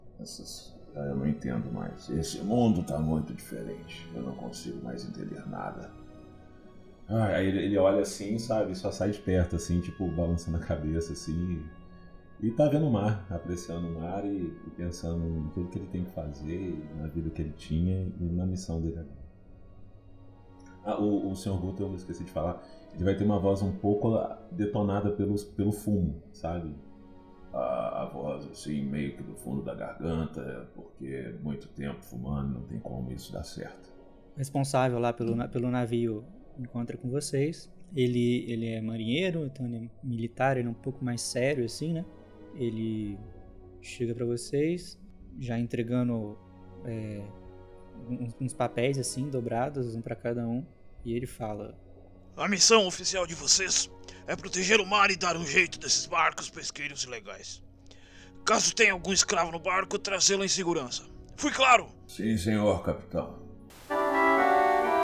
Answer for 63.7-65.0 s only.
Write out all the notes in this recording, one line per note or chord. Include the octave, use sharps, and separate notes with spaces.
C#4 D4 E4 G4 D5
E4 E5
A#3 D4 F#4 G4 F#5
A#3 E4 G4 G5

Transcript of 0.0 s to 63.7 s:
essas eu não entendo mais. Esse mundo tá muito diferente. Eu não consigo mais entender nada. Ah, aí ele olha assim, sabe, só sai de perto, assim, tipo, balançando a cabeça, assim, e tá vendo o mar, apreciando o mar e, e, pensando em tudo que ele tem que fazer, na vida que ele tinha e na missão dele agora. Ah, o, o Sr. Guto, eu esqueci de falar, ele vai ter uma voz um pouco detonada pelos, pelo fumo, sabe? A, a voz assim, meio que do fundo da garganta, porque muito tempo fumando, não tem como isso dar certo. Responsável lá pelo, pelo navio encontra com vocês. Ele, ele é marinheiro, então ele é militar, ele é um pouco mais sério assim, né? Ele chega para vocês, já entregando é, uns, uns, papéis assim, dobrados, um para cada um, e ele fala: A missão oficial de vocês é proteger o mar e dar um jeito desses barcos pesqueiros ilegais. Caso tenha algum escravo no barco, trazê-lo em segurança. Fui claro? Sim, senhor capitão.